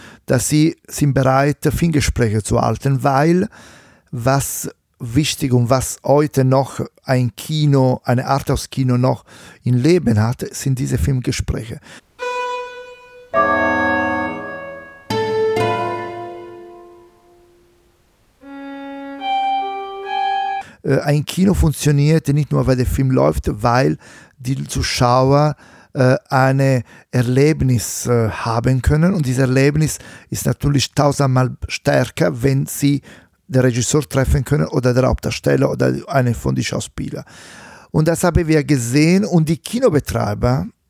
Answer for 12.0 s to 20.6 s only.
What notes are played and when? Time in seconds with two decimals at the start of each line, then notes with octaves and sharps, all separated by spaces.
12.20 B4
13.34 E2 G#2 C#5 E5 D6
15.10 A4
15.56 F4 B4
18.42 C#4
19.20 G5
19.58 G4
20.05 G5 G#5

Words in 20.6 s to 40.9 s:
Äh, ein Kino funktioniert nicht nur, weil der Film läuft, weil die Zuschauer äh, ein Erlebnis äh, haben können. Und dieses Erlebnis ist natürlich tausendmal stärker, wenn sie den Regisseur treffen können oder der Hauptdarsteller oder einen von den Schauspielern. Und das haben wir gesehen und die Kinobetreiber